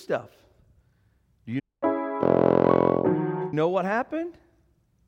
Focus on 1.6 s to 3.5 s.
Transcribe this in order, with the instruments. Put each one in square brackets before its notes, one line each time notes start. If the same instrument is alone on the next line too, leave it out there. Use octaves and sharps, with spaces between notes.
[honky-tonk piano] C#4 E4 G#4
[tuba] F1
[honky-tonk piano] B5 C#6
D#3 F3 F#3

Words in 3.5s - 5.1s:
know what happened?